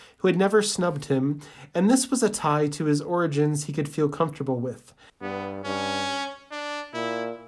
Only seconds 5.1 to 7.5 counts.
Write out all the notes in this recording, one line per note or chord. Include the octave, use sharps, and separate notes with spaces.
G2 B3
G2 C#4
D4
A#2 E4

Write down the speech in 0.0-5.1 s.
who had never snubbed him, and this was a tie to his origins he could feel comfortable with.